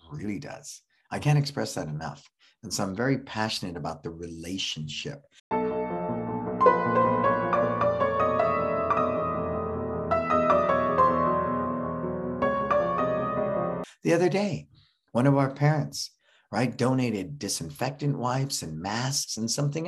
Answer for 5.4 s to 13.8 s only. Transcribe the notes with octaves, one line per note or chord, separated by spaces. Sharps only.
B1 A4 A5
B1
F3
A#2
B1
B1
C6
F3 B4 B5
A#2
C5 C6
B1
B1 C#5 C#6
F3
D5 D6
A#2
F1 D5 D6
F1 C#5 C#6
B2 D#5 D#6
E2 E5 E6
F1
F1
D6
B2 D#5 D#6
E2
F1
F1
B2
E2
E2 E5 E6
E2 D#5 D#6
F#3 D5 D6
B2 C#5 C#6
E2
C5 C6
E2
F#3
B2
E2
E2
F#3
B2
C#2 C#5 C#6
C#2
D5 D6
F3
C3 D#5 D#6
C#2
C#2
F3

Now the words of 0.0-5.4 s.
really does. I can't express that enough. And so I'm very passionate about the relationship.